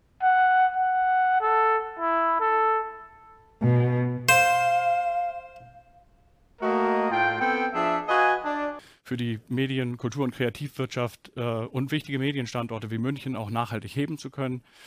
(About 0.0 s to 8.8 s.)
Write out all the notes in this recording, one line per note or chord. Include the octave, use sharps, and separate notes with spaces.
F#5
F#5
A4
E4
A4
B2
C5 F5
A3 A#3 F#4 A#4 D#5
A2 F4 G5
B3 C4 A4 G5
F3 D4 G#4 E5
F#4 B4 D#5 F5 G#5
D4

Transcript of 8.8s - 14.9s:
für die Medien-, Kultur- und Kreativwirtschaft äh, und wichtige Medienstandorte wie München auch nachhaltig heben zu können.